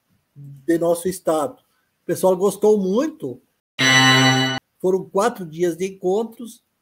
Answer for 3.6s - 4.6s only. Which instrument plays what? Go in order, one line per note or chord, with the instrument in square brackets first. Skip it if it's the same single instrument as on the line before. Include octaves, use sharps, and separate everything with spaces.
[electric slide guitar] C3 [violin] F#6 B6